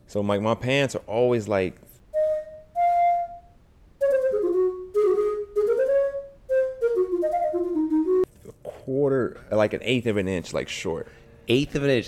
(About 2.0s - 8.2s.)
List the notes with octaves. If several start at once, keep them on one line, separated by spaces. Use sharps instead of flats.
D#5
F5
C#5
C5
C5
G#4
F4
F#4
G#4
F#4
G#4
G#4
A#4
C5
C#5
C5
A#4
F#4
F4
D#5
F5
D#5
F4
F4
D#4
D#4
F#4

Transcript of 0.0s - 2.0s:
so like my pants are always like